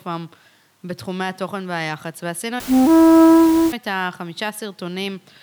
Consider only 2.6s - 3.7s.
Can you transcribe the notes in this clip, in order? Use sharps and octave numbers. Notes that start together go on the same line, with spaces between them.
C4
E4